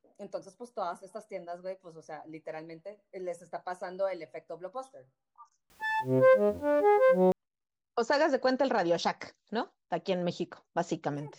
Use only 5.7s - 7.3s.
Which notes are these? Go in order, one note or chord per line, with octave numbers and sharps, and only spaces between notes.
A5
C3
C5
G#3
F2
D4
G#4
C5
F#3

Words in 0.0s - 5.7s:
entonces, pues todas estas tiendas, güey, pues, o sea, literalmente les está pasando el efecto blockbuster.